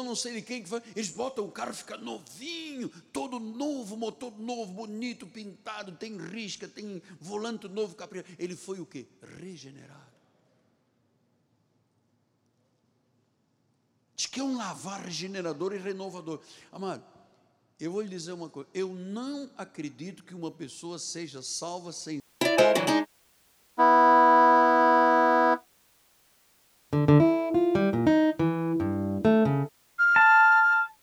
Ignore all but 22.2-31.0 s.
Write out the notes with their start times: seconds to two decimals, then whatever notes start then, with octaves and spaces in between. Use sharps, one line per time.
22.41 E4 D5
22.58 G#3 E4 A4 A#4 C5
22.75 A#2 D3 E3 F#3
22.87 G#3 D4 D#4
23.78 B3 E4
26.93 D3
27.08 D3
27.20 E4
27.54 F4
27.75 G3
27.93 A#2
28.07 D#4
28.39 E3
28.80 G2
29.25 A3
29.45 C#3
29.99 F6
30.16 A5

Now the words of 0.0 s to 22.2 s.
não sei de quem que foi, eles botam o carro fica novinho, todo novo, motor novo, bonito, pintado, tem risca, tem volante novo, capricho. Ele foi o que? Regenerado. Diz que é um lavar regenerador e renovador. Amado, eu vou lhe dizer uma coisa: eu não acredito que uma pessoa seja salva sem